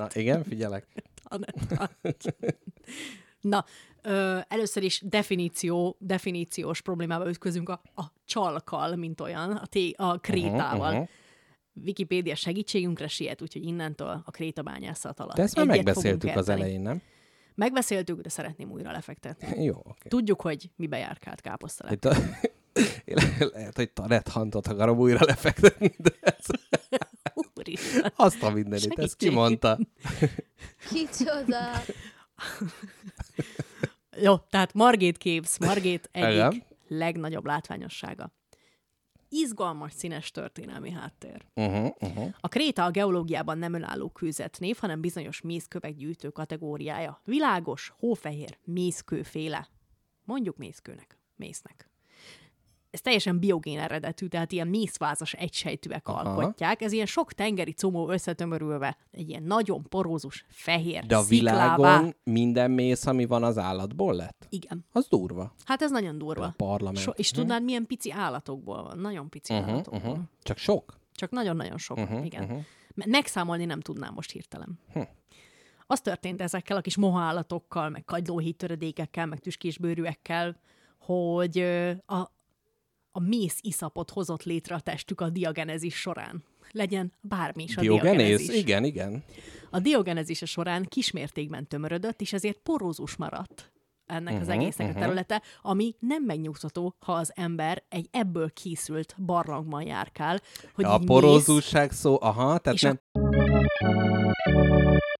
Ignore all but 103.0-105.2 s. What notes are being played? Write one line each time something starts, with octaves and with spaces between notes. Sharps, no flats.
D2 C#3 G#3
C#5
D5
E5
D5
G#5
G#2 F#3 A3 F#5
E5
D2 D3 F#3 D5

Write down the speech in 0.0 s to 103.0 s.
Na, igen, figyelek. Na, ö, először is definíció, definíciós problémába ütközünk a, a csalkal, mint olyan, a, té- a krétával. Uh-huh, uh-huh. Wikipédia segítségünkre siet, úgyhogy innentől a krétabányászat alatt. De ezt már megbeszéltük az elején, nem? Megbeszéltük, de szeretném újra lefektetni. Jó, oké. Tudjuk, hogy mibe járkált káposzta Itt a... Le- Lehet, hogy Tarett Hantot akarom újra lefektetni, de ez Úristen. azt a mindenit, ezt Segítség. kimondta. Kicsoda! Jó, tehát Margét Caves, Margét egyik legnagyobb látványossága. Izgalmas színes történelmi háttér. Uh-huh, uh-huh. A kréta a geológiában nem önálló kőzetnév, hanem bizonyos mészkövek gyűjtő kategóriája. Világos, hófehér, mészkőféle. Mondjuk mészkőnek, mésznek. Ez teljesen biogén eredetű, tehát ilyen mészvázas egysejtűek Aha. alkotják. Ez ilyen sok tengeri comó összetömörülve, egy ilyen nagyon porózus, fehér, De a világon minden mész, ami van az állatból lett? Igen. Az durva. Hát ez nagyon durva. A parlament. So, és tudnád, milyen pici állatokból van? Nagyon pici uh-huh, állatokból. Uh-huh. Csak sok? Csak nagyon-nagyon sok, uh-huh, igen. Uh-huh. Megszámolni nem tudnám most hirtelen. Hm. Az történt ezekkel a kis moha állatokkal, meg kagylóhíd töredékekkel, meg tüskésbőrűekkel, hogy a, a mész iszapot hozott létre a testük a diogenezis során. Legyen bármi is a Diogenész? diogenezis. Igen, igen. A diogenezise során kismértékben tömörödött, és ezért porózus maradt ennek Mhm, az egésznek a területe, ami nem megnyugtató, ha az ember egy ebből készült barlangban járkál, hogy A így porózusság szó, aha, mész, tehát és nem...